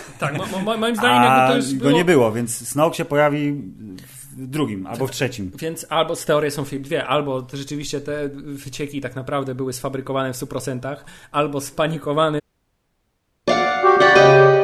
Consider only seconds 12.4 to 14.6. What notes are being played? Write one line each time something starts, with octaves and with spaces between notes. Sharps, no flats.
D5 F5 F#5
F#4 G4
D5 F#5 G5 B5
C#3 G4 D5 D#5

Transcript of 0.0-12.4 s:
Tak, mo, mo, moim zdaniem A to już go było... nie było, więc Snoke się pojawi w drugim albo w trzecim. Więc albo z teorii są film dwie, albo rzeczywiście te wycieki tak naprawdę były sfabrykowane w 100%, albo spanikowany